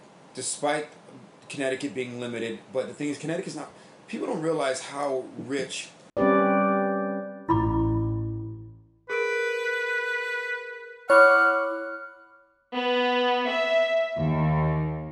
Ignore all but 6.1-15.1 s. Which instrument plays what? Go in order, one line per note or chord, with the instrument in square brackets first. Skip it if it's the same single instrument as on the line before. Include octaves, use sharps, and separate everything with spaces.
[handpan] G3 C4 C#4 G4 B4 D5
[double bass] A1 [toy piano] E4 B5 D6
[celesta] G#4 A#4 D7 [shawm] B4
[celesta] E4 B5 D6 [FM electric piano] C#5 [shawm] F#5 [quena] F6
[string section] B3
E5
D#2